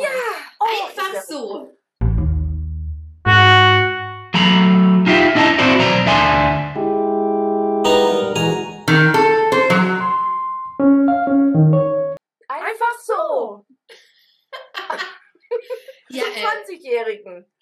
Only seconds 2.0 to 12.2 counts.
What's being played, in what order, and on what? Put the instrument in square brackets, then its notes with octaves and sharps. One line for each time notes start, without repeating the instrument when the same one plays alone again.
[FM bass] A1
D#2
[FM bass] G#2 [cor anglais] F#4
[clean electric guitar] F#3 A3 A#5 B5
D#4 F4 G4 E5
D4 E4 D#5 G5 A5 A#5
C4 E4 F#4 C5 D5
B1 C5 D5 A#5
D2 D4 E5 G#5 C6
[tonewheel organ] G#3 E4 G4
[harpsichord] B3 D#4 A#5
[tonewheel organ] G3 A#4
[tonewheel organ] E3 G#3 F#4 [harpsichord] G#5 A#5
[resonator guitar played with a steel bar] D#3
A4
C5
F#3
[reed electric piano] C6
C#4
F5
C#4
D#3
C#5